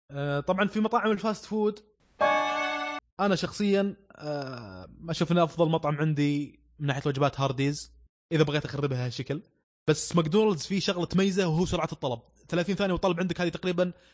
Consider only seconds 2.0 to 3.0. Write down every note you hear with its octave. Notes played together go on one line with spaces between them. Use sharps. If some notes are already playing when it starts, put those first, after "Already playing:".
D4 D5 D#5 F#5 G#5 C#6 G#6